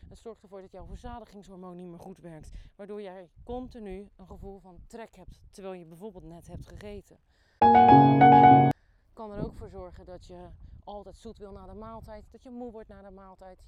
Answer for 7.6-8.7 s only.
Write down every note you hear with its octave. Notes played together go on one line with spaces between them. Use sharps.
A#3 G#5
F#5
C#3 G#5
A#3 F#5
G#5
F#5
C#3